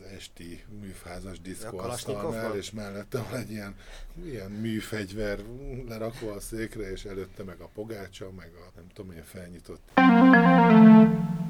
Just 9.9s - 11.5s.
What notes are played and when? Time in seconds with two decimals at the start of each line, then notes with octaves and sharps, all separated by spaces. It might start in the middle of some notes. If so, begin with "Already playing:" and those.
9.97 F#3 C4
10.09 A#3
10.21 C4
10.33 F3 A#3
10.45 C4
10.58 A#3
10.70 D#3 A3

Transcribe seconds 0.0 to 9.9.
esti műfázas diszkóasztalnál, és mellette van egy ilyen, ilyen műfegyver lerakva a székre, és előtte meg a pogácsa, meg a nem tudom, ilyen felnyitott